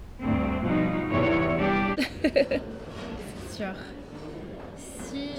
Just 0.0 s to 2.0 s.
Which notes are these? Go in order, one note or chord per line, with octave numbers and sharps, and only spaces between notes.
D2 G2 C4
B2 F3 G3 D#4
E2 G2 C3 E3 G3 C#5
G3 D4 G4